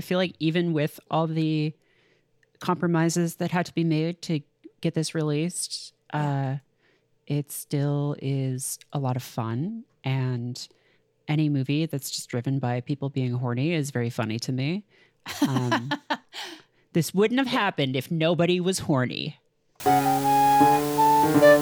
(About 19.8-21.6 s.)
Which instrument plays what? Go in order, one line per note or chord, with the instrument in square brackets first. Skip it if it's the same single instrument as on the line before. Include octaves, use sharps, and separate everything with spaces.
[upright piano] C#3 [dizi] F#5
[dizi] G5
G#5
[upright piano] D3
[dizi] A5
[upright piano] D#3
D3
[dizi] D5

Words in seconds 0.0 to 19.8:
I feel like even with all the compromises that had to be made to get this released, uh, it still is a lot of fun. And any movie that's just driven by people being horny is very funny to me. Um, this wouldn't have happened if nobody was horny.